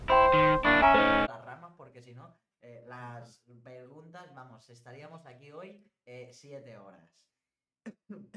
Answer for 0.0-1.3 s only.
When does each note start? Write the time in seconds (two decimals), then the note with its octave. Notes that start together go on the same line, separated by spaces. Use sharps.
0.10 E4 C5 G5 C6
0.33 D#3
0.65 A#3 D4 E4 C#6
0.82 C#4 E5 G#5 A#5
0.94 A3 D#4 C5